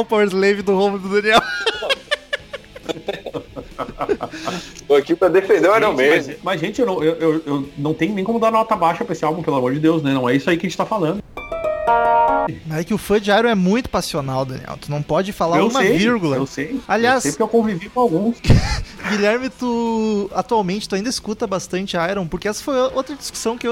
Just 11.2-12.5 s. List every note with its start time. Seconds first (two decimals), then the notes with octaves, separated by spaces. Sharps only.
11.37 D6
11.52 E5
11.64 D#5
11.87 A#3
12.05 A#5
12.28 C#4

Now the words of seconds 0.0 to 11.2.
Power Slave do rumo do Daniel. Tô aqui pra defender o Iron Maiden. mas, mas, gente, eu não, eu, eu, eu não tenho nem como dar nota baixa pra esse álbum, pelo amor de Deus, né? Não é isso aí que a gente tá falando.